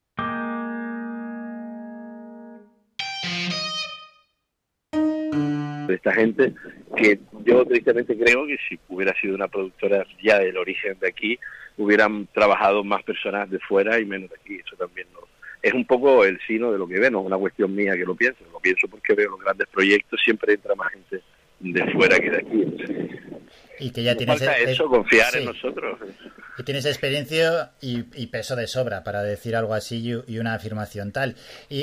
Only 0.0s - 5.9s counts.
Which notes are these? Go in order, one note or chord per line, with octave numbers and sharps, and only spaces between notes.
G#3 A#3 G5 D6
G5
F3
D#5
D#4
D3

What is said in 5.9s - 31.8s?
de esta gente, que yo tristemente creo que si hubiera sido una productora ya del origen de aquí, hubieran trabajado más personas de fuera y menos de aquí. Eso también no, es un poco el sino de lo que ve, no es una cuestión mía que lo pienso, lo pienso porque veo los grandes proyectos, siempre entra más gente de fuera que de aquí. Y que ya tienes falta e- eso, confiar en nosotros. Y tienes experiencia y, peso de sobra para decir algo así y, una afirmación tal. Y